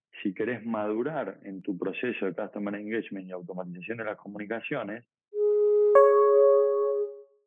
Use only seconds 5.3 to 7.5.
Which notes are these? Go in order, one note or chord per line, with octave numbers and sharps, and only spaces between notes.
G#4
C#5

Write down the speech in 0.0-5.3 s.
si querés madurar en tu proceso de Customer Engagement y automatización de las comunicaciones,